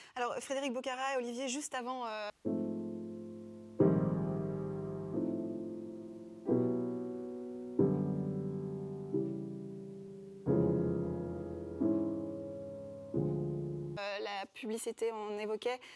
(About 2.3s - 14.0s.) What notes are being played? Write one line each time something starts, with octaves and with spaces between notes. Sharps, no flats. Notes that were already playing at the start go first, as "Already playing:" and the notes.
G#2 F3 A3 C4
A#1 G#2 D#3 G3 C4
A2 F3 A3 C4 D#4
B2 F#3 B3 E4 G4
F#2 D3 G3 B3
C#3 E3 G3
F1 E2 C#3 F3 G#3
G#2 E3 G#3 C#4 E4
D2 D3 F3 G#3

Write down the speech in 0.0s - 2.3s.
Alors, Frédéric Bocara et Olivier, juste avant euh,